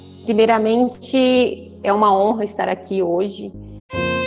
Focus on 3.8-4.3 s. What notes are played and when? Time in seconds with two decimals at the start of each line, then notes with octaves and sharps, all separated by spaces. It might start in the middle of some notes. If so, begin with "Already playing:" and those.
3.93 F2 C#3 F3 A#3 C5